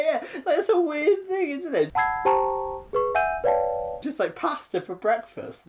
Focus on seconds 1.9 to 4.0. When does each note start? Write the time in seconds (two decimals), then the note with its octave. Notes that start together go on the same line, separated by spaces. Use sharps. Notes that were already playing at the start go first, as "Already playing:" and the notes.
1.95 F#5 A5 B5 E6 G#6 C7
2.25 G4 C5 G5 A5 A#5 C#6
2.93 G#4 B4 C#6
3.15 E5 F#5 G#5 E6 G6 D#7
3.44 B4 C#5 D5 F5 G5 A5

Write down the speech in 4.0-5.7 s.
Just like pasta for breakfast.